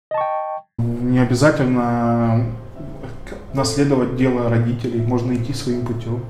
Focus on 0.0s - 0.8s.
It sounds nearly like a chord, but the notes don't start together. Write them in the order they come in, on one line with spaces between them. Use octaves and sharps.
D#5 A5 C#6 G5